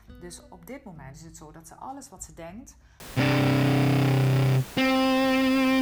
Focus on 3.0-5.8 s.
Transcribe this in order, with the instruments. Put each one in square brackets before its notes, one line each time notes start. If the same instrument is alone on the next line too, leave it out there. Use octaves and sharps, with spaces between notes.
[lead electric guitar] C3 D4
C4